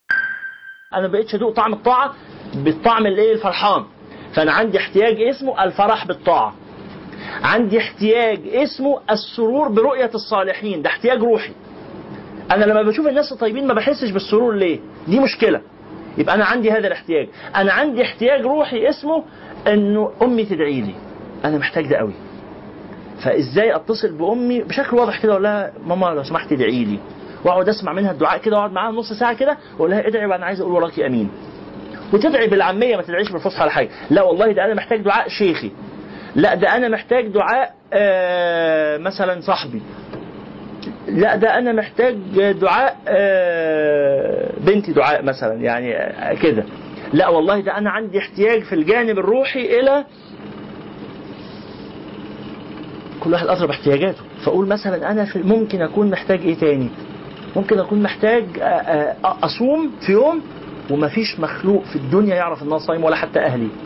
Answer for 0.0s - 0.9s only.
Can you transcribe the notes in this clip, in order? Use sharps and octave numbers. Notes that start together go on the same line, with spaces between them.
G6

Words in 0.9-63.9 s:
أنا ما بقتش أدوق طعم الطاعة بالطعم الايه الفرحان. فأنا عندي احتياج اسمه الفرح بالطاعة. عندي احتياج اسمه السرور برؤية الصالحين. ده احتياج روحي. أنا لما بشوف الناس الطيبين ما بحسش بالسرور ليه؟ دي مشكلة. يبقى أنا عندي هذا الاحتياج. أنا عندي احتياج روحي اسمه إنه أمي تدعي لي. أنا محتاج ده قوي. فإزاي أتصل بأمي بشكل واضح كده أقول لها ماما لو سمحت ادعي لي. وأقعد أسمع منها الدعاء كده وأقعد معاها نص ساعة كده وأقول لها ادعي وأنا عايز أقول وراكي آمين. وتدعي بالعامية ما تدعيش بالفصحى ولا حاجة. لا والله ده أنا محتاج دعاء شيخي. لا ده أنا محتاج دعاء آه مثلا صاحبي. لا ده أنا محتاج دعاء آه بنتي دعاء مثلا يعني آه كده. لا والله ده أنا عندي احتياج في الجانب الروحي إلى كل واحد أضرب احتياجاته. فأقول مثلا أنا ممكن أكون محتاج إيه تاني؟ ممكن أكون محتاج آه، آه، أصوم في يوم ومفيش مخلوق في الدنيا يعرف إن أنا صايم ولا حتى أهلي